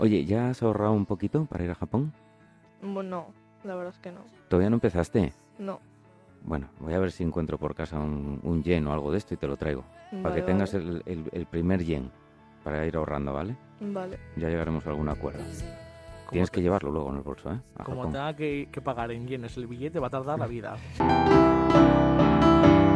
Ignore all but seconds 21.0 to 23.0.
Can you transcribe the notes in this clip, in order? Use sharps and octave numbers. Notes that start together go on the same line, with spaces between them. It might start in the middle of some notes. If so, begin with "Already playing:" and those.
Already playing: E2 C3 E3 A5
G5
G4
C2 C3 E3 E4
E4
C2 C3 E3 D4
D2 C3 E3 D4
E4
G2 E3 D4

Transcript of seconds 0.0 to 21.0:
Oye, ¿ya has ahorrado un poquito para ir a Japón? Bueno, la verdad es que no. ¿Todavía no empezaste? No. Bueno, voy a ver si encuentro por casa un, un yen o algo de esto y te lo traigo. para Vale, que tengas vale. el, el- el primer yen para ir ahorrando, ¿vale? Vale. Ya llegaremos a algún acuerdo. Tienes que llevarlo luego en el bolso, ¿eh? A Como Japón. tenga que, que pagar en yenes el billete, va a tardar la vida.